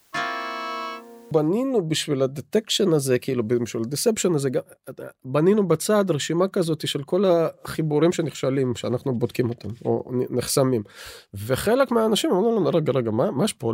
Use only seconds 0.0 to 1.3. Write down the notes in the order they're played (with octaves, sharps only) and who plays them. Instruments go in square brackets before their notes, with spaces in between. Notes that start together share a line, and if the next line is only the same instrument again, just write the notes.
[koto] A#3 C4 F4 [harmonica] E4 C#6